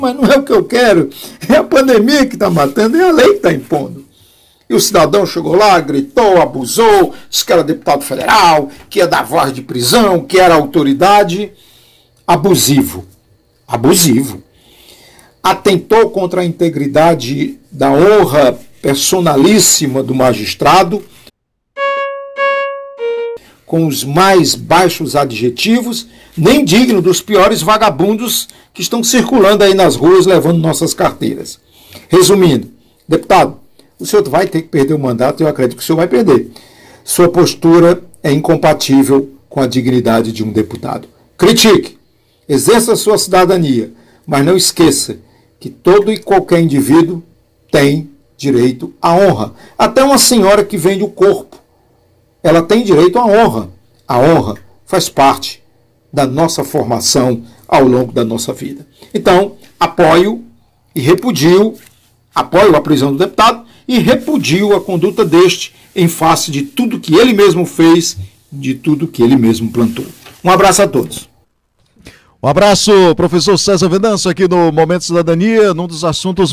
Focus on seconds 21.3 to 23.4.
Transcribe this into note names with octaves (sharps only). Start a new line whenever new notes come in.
C#5
C#5
A#4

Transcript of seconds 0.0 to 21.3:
mas não é o que eu quero. É a pandemia que está matando, é a lei que está impondo. E o cidadão chegou lá, gritou, abusou, disse que era deputado federal, que ia dar voz de prisão, que era autoridade. Abusivo. Abusivo. Atentou contra a integridade da honra personalíssima do magistrado,